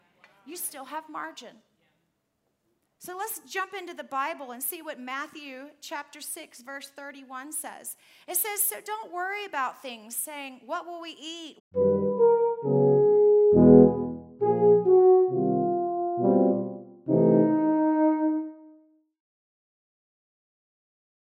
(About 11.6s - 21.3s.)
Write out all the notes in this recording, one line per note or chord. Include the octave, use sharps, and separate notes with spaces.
F#2 D#3 G3 B4
A#4
C#3 F#3 B3 G#4
E2 B2 G#3 B3
A#2 F3 A#3 G#4
F#4
C3 D#3 G3 C4 F4
B2 G3 C4
C3 E3 A3 D#4